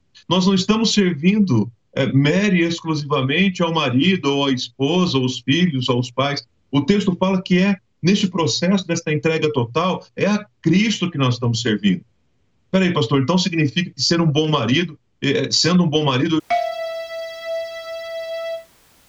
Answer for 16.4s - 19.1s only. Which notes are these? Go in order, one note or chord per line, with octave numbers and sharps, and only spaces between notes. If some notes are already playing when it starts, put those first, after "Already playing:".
E5 F5